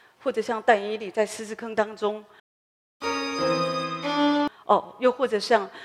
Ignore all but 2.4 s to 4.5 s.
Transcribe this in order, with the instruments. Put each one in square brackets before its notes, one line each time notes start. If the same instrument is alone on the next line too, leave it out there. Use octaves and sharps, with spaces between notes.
[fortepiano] C#4 A#4 C#5 [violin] D#6
[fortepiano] E3 C4 C5
[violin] D4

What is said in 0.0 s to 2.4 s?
或者像但以理在狮子坑当中，